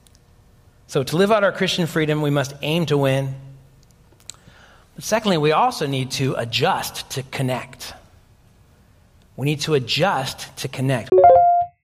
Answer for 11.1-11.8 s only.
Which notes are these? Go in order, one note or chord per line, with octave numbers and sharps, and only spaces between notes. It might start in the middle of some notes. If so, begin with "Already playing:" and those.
F#4
C#5
F5
C5
F5